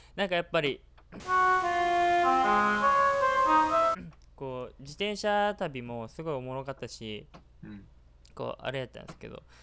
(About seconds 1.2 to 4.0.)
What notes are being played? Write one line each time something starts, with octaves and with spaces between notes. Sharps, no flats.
F#4
F4
C4
G#3
C#5
C5
D#4
E5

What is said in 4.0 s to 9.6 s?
こう自転車旅もすごいおもろかったしうん。こうあれやったんですけどや